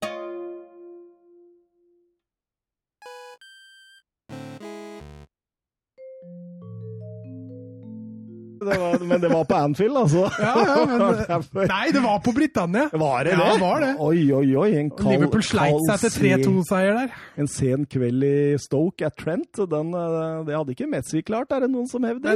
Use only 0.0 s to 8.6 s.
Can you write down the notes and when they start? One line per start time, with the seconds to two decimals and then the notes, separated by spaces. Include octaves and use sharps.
0.02 F4 C#5 D#5
3.02 B4 G#5
3.41 G6
4.29 A2 D3 C4
4.60 G#3 E4 G#4
5.00 D2
5.98 C5
6.22 F3
6.62 A2
6.81 A4
7.01 D#5
7.24 C4
7.49 B4
7.83 A3
8.28 F4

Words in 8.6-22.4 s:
det var, men det var på Anfield, altså. Ja, ja, men Nei, det var på Britannia! Var det Ja, det? var det. Oi, oi, oi. En kald, Liverpool sleit seg til 3-2-seier der. En sen kveld i Stoke at Trent. Den, eh, det hadde ikke Messi klart, er det noen som hevder?